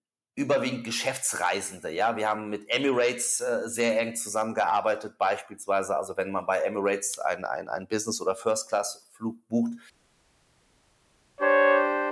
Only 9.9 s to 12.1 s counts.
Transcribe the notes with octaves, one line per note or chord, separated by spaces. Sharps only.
D4 G4 C5 C#5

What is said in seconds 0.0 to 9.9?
überwiegend Geschäftsreisende. Ja, wir haben mit Emirates äh, sehr eng zusammengearbeitet, beispielsweise. Also wenn man bei Emirates ein, ein, ein Business- oder First-Class-Flug bucht,